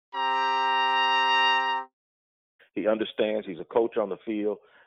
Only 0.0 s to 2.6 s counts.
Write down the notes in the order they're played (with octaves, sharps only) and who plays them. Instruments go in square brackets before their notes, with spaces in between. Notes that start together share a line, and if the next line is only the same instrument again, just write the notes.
[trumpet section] C4 G4 A#5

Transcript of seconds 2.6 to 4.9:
He understands. He's a coach on the field,